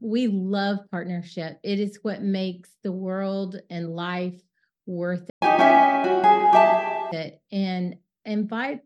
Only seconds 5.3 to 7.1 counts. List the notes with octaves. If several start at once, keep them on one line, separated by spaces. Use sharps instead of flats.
D#4 G4 G#5
C#4 G4 E5 G#5
F#4
G#4
G4 E5 A5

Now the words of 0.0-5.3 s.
we love partnership. It is what makes the world and life worth